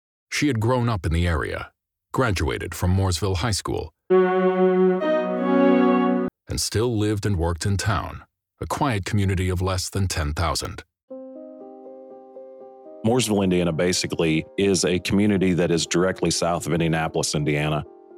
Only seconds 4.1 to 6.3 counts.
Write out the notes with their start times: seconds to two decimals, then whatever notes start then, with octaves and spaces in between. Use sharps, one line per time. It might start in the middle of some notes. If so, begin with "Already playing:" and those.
Already playing: F#3
5.01 F#3 B3 D#4 D#5
5.40 C#4 C#5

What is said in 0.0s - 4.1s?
She had grown up in the area, graduated from Mooresville High School,